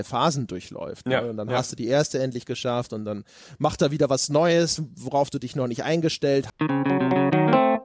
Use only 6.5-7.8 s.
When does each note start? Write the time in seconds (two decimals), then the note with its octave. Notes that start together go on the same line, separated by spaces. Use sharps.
6.61 D#3
6.69 C#3 C4
6.86 C#3 F#3
7.00 C3
7.11 C#3 F#3
7.32 D#3 F#3
7.48 A#3
7.53 A3 C4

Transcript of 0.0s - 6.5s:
Phasen durchläuft. Ja, ne? Und dann ja. hast du die erste endlich geschafft und dann macht er wieder was Neues Neues, worauf du dich noch nicht eingestellt